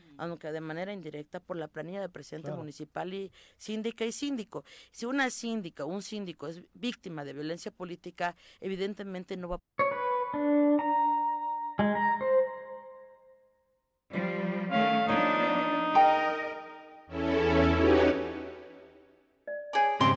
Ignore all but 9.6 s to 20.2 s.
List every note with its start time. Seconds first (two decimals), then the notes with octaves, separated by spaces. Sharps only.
9.79 C#5
9.91 B4
10.34 D4
10.79 A#5
11.79 G#3
11.95 A#5
12.21 C5
14.13 F3 G3 D5
14.71 D#3 A3 C#4 F5
15.08 F3 B3 D4 D#4 C#5
15.95 G#4 A#4 D#5 G5 A#5
17.06 E2 C#4 E4 A4
17.72 C#4 D#4 F#4 G4 B4 C#5
19.47 D5
19.73 G#4 C#5 D5 G#5 A5
20.00 G#2 C#3 C4 G4 D#5 C6